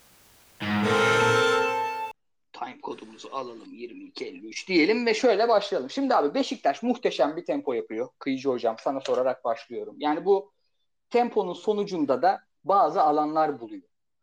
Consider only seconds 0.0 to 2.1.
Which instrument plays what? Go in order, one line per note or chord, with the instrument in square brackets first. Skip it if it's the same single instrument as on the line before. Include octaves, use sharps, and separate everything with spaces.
[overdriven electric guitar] G#2
[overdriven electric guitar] A#2 D#4 [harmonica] C4 A4 A#4
[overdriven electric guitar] A5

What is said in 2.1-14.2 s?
Time kodumuzu alalım 2253 diyelim ve şöyle başlayalım. Şimdi abi Beşiktaş muhteşem bir tempo yapıyor. Kıyıcı hocam sana sorarak başlıyorum. Yani bu temponun sonucunda da bazı alanlar buluyor.